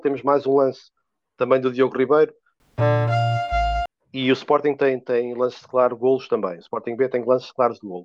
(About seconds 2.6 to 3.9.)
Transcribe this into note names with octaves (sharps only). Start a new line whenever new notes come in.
A#2 D3
F5
A1 F5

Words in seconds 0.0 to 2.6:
Temos mais um lance também do Diogo Ribeiro.